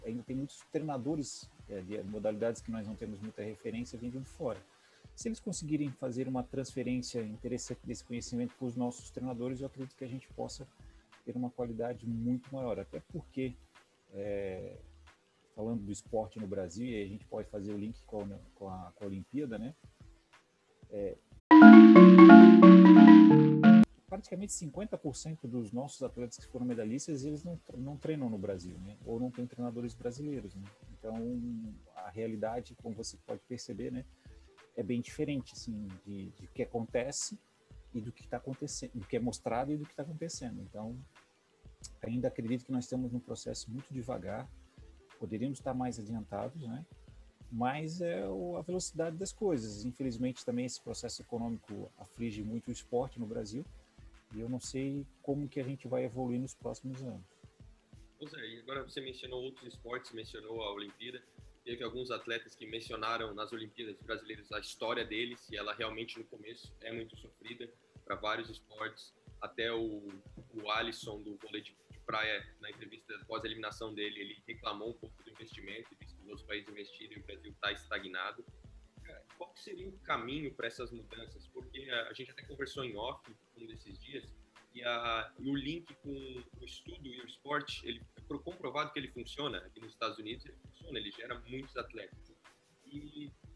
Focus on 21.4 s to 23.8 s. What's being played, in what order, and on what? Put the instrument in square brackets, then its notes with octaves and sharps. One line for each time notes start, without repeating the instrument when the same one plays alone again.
[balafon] D#4
A3 C#4
E4
F#3 F4
E4
A3 C#4
F4
F#3 E4
D#4
A3 C#4
D#4
D3
F3 A3